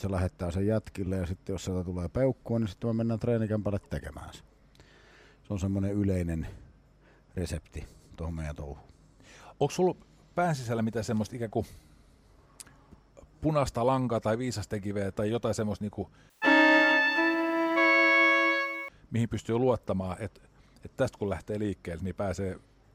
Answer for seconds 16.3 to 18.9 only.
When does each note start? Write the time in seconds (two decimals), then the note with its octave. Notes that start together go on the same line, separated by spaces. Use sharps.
16.43 C#4 D#4 A5
17.15 E4
17.77 C#5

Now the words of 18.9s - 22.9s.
mihin pystyy luottamaan, että että tästä kun lähtee liikkeelle, niin pääsee